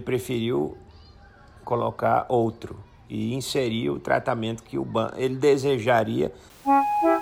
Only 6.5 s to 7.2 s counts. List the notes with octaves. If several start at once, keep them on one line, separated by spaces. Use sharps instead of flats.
C#4 G#5
E4 G4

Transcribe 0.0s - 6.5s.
preferiu colocar outro e inserir o tratamento que o banco ele desejaria